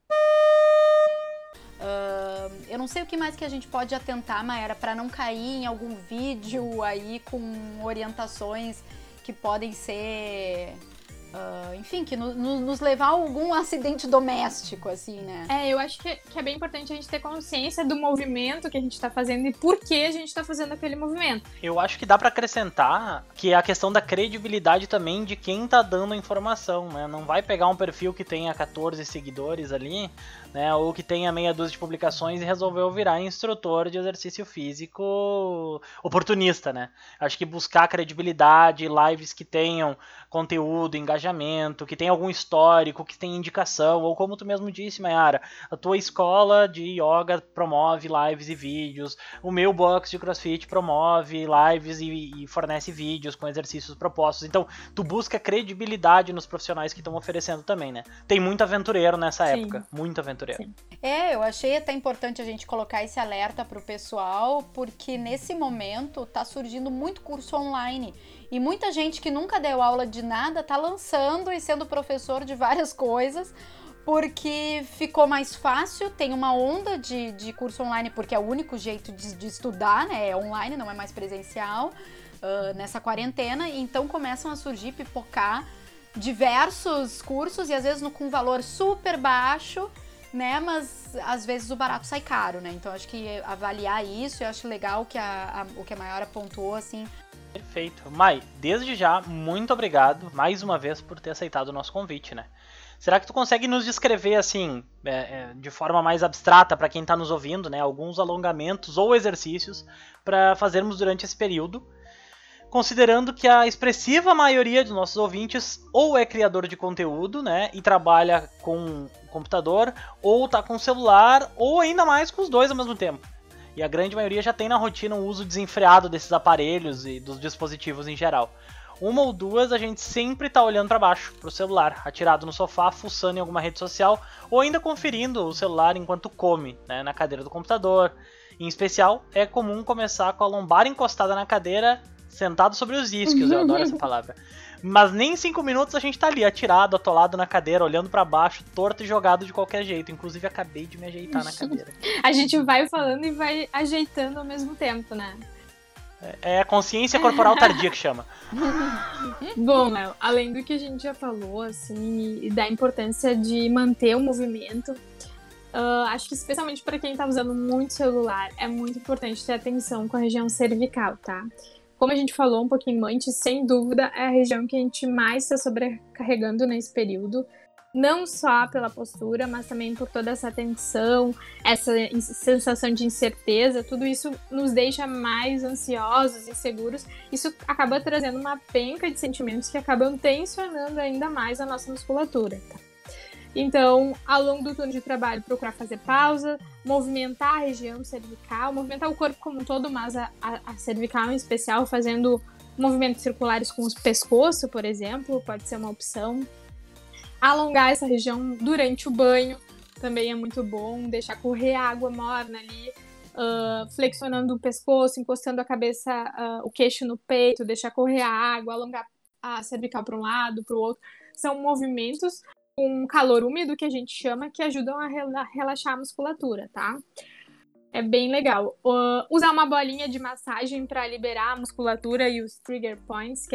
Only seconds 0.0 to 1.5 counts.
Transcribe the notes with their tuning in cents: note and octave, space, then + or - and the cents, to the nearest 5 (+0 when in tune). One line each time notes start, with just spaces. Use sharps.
D#5 -30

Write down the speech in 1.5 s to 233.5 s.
Ahn, eu não sei o que mais que a gente pode atentar, Maera, para não cair em algum vídeo aí com orientações que podem ser. Ah, enfim, que no- no- nos levar a algum acidente doméstico, assim, né? É, eu acho que, que é bem importante a gente ter consciência do movimento que a gente tá fazendo e por que a gente tá fazendo aquele movimento. Eu acho que dá pra acrescentar que é a questão da credibilidade também de quem tá dando a informação, né? Não vai pegar um perfil que tenha 14 seguidores ali, né? Ou que tenha meia dúzia de publicações e resolveu virar instrutor de exercício físico oportunista, né? Acho que buscar credibilidade, lives que tenham conteúdo, engajamento, que tenha algum histórico, que tenha indicação, ou como tu mesmo disse, Mayara, a tua escola de yoga promove lives e vídeos, o meu box de crossfit promove lives e, e fornece vídeos com exercícios propostos. Então, tu busca credibilidade nos profissionais que estão oferecendo também, né? Tem muito aventureiro nessa Sim. época, muito aventureiro. Sim. É, eu achei até importante a gente colocar esse alerta pro pessoal, porque nesse momento tá surgindo muito curso online. E muita gente que nunca deu aula de nada tá lançando e sendo professor de várias coisas, porque ficou mais fácil, tem uma onda de, de curso online, porque é o único jeito de, de estudar, né? É online, não é mais presencial, ah, nessa quarentena. Então começam a surgir, pipocar diversos cursos e às vezes no, com valor super baixo né? Mas às vezes o barato sai caro, né? Então acho que avaliar isso, eu acho legal que a, a- o que a Maiora pontuou, assim. Perfeito. Mai, desde já, muito obrigado mais uma vez por ter aceitado o nosso convite, né? Será que tu consegue nos descrever, assim, é, é, de forma mais abstrata para quem está nos ouvindo, né? Alguns alongamentos ou exercícios para fazermos durante esse período? Considerando que a expressiva maioria dos nossos ouvintes ou é criador de conteúdo, né? E trabalha com computador, ou tá com celular, ou ainda mais com os dois ao mesmo tempo. E a grande maioria já tem na rotina um uso desenfreado desses aparelhos e dos dispositivos em geral. uma ou duas, a gente sempre tá olhando para baixo, pro celular, atirado no sofá, fuçando em alguma rede social, ou ainda conferindo o celular enquanto come, né, na cadeira do computador. Em especial, é comum começar com a lombar encostada na cadeira, sentado sobre os isquios, eu adoro essa palavra. Mas nem em cinco minutos a gente tá ali, atirado, atolado na cadeira, olhando para baixo, torto e jogado de qualquer jeito. Inclusive, acabei de me ajeitar na cadeira. a gente vai falando e vai ajeitando ao mesmo tempo, né? É a consciência corporal tardia que chama. Bom, Léo, além do que a gente já falou, assim, e da importância de manter o movimento, uh, acho que especialmente para quem está usando muito celular, é muito importante ter atenção com a região cervical, tá? Como a gente falou um pouquinho antes, sem dúvida é a região que a gente mais está sobrecarregando nesse período não só pela postura, mas também por toda essa tensão, essa sensação de incerteza, tudo isso nos deixa mais ansiosos, inseguros. Isso acaba trazendo uma penca de sentimentos que acabam tensionando ainda mais a nossa musculatura. Tá? Então, ao longo do turno de trabalho, procurar fazer pausa, movimentar a região cervical, movimentar o corpo como um todo, mas a, a, a cervical em especial, fazendo movimentos circulares com o pescoço, por exemplo, pode ser uma opção alongar essa região durante o banho também é muito bom, deixar correr água morna ali, uh, flexionando o pescoço, encostando a cabeça, uh, o queixo no peito, deixar correr a água, alongar a cervical para um lado, para o outro. São movimentos com calor úmido que a gente chama que ajudam a relaxar a musculatura, tá? É bem legal. Uh, usar uma bolinha de massagem para liberar a musculatura e os trigger points, que